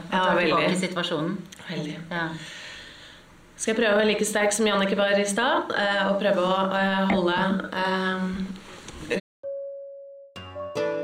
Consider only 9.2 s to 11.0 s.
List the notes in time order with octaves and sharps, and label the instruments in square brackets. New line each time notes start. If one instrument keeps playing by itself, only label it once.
[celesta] C#5
[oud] F#2 [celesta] F7
[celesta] D5 C#6
[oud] E3 D4 [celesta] A4